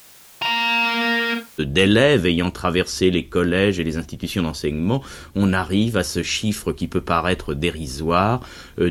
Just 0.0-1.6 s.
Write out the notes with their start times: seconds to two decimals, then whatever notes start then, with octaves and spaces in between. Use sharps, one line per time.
0.42 A#3 A#4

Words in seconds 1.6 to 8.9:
d'élèves ayant traversé les collèges et les institutions d'enseignement, on arrive à ce chiffre qui peut paraître dérisoire euh,